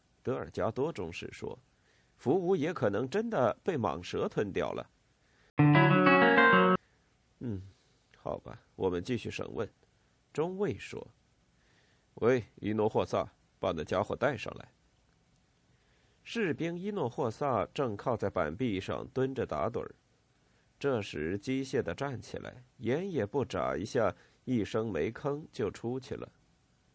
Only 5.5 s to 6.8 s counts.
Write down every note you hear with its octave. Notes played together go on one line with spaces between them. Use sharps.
D3
F#3 E4
F#3
C#4 F#4
A#3
A#3 C5
F#3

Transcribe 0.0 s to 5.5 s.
德尔加多中士说。福无也可能真的被蟒蛇吞掉了。